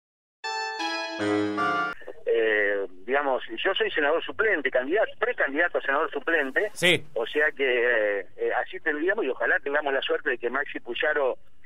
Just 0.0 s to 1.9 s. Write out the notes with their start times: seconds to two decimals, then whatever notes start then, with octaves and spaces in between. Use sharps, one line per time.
0.44 G4 A4 A5
0.80 E4 G#5
1.19 G#2
1.58 D3 F3 D5 F5 F#5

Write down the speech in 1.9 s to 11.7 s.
Eh, digamos, yo soy senador suplente, candidato, precandidato a senador suplente, Sí. o sea que eh, así tendríamos y ojalá tengamos la suerte de que Maxi Puyaro